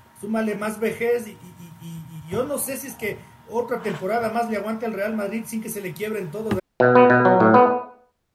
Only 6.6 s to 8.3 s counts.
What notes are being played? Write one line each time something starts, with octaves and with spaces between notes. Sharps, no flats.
B2
B3
B2
F#3
A2
B3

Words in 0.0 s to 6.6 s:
súmale más vejez y, yo no sé si es que otra temporada más le aguante al Real Madrid sin que se le quiebren todos a